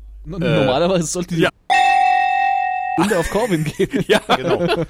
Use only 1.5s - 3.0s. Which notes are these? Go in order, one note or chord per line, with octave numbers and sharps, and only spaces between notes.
F#5 G5 A#6 E7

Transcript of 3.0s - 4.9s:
Runde auf Corbin gehen. Ja, genau.